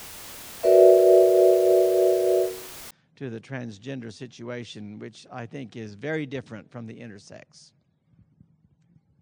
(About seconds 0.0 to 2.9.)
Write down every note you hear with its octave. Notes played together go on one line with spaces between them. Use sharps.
F#4 A#4 B4 D5 E5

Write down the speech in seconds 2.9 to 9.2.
to the transgender situation, which I think is very different from the intersex.